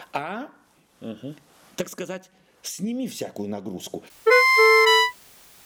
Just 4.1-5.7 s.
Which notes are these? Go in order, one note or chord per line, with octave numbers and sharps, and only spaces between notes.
A4
B4 C6
A4
B5